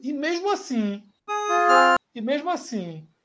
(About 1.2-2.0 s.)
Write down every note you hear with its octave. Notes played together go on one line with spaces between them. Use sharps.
G#4 D#6
F4
C4 F6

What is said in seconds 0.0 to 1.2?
E mesmo assim,